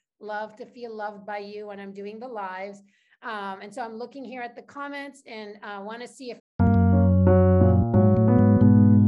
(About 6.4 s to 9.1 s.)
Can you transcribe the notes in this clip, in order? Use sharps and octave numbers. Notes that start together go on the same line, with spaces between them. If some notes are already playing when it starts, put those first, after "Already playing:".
F#2 A#3
G2
F#2
C#4
F#3
A#2
G#2 F#3
A2
B3
G#2
G#2 B2